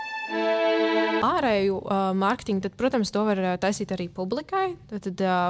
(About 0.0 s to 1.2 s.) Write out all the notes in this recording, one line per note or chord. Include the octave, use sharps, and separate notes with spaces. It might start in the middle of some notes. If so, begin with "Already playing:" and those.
Already playing: A5
A3 E4 A4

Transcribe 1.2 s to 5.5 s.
ārēju uh, mārketingu, tad, protams, to var uh, taisīt arī publikai, tad, tad uh,